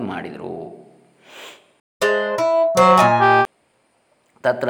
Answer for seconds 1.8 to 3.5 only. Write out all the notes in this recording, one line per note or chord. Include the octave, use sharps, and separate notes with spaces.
G#3 D4 C5
E4
F#3 C5
A#2 D#5 G#5
G4